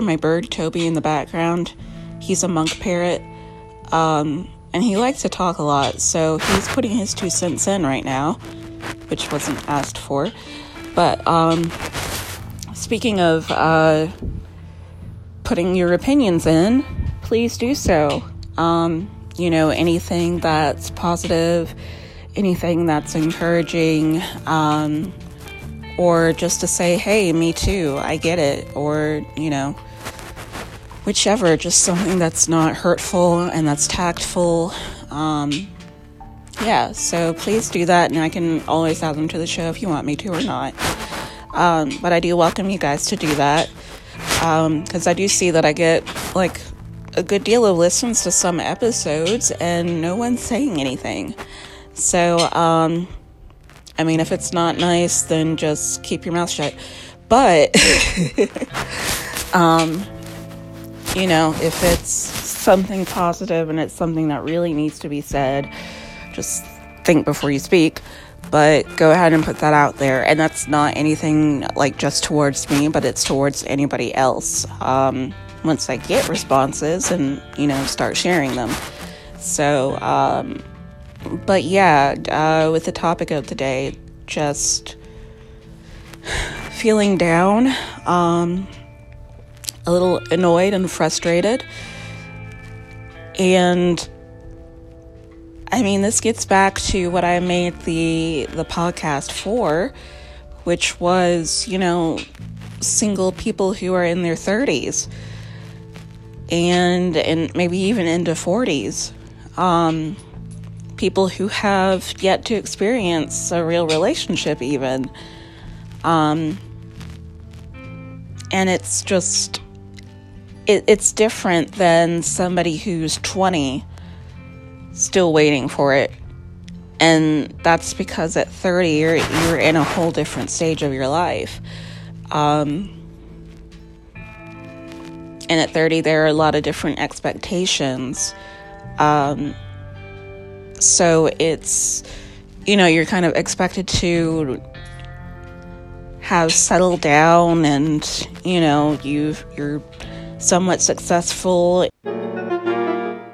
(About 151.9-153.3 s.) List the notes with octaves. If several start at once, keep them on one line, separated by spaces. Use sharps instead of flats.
A#2 F#3 A3 G#4
G#4
F#4
F4
A#2 G3 A#3 F4
E4
G#4